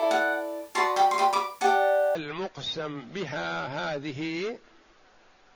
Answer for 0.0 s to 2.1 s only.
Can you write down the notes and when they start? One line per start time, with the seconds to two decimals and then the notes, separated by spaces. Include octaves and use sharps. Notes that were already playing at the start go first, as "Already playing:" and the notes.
Already playing: E4 A4 D5
0.11 F#5
0.75 F#4 B4 D5 A5 C6
0.96 G5 B5
1.11 C6
1.18 G5 B5
1.33 B5 D6
1.61 G4 D5 F#5 A5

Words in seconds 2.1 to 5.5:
المقسم بها هذه